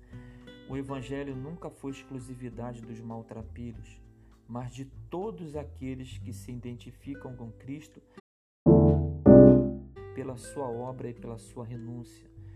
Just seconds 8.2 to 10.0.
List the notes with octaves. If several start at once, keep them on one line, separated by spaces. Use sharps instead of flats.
E2 D3 A3 E4 A4
C2 C3 G#3 D4 F4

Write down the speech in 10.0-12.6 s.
pela sua obra e pela sua renúncia,